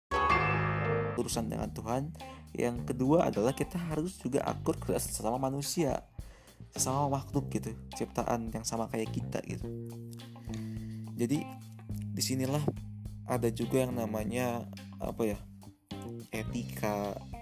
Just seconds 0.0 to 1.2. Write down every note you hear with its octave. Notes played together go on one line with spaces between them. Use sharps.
D2 G#4 A4 B4 C#5
G#1 F4 F#4 B4 D6 C7 E7
D3 A#3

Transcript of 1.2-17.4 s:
urusan dengan Tuhan yang kedua adalah kita harus juga akur ke sesama manusia sesama makhluk gitu ciptaan yang sama kayak kita gitu. Jadi di sinilah ada juga yang namanya apa ya etika